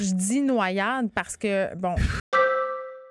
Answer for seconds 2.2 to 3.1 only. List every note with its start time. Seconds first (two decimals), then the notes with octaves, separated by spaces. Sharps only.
2.33 C5 D6 E6 G6 B6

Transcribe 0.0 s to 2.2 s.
Je dis noyade parce que, bon,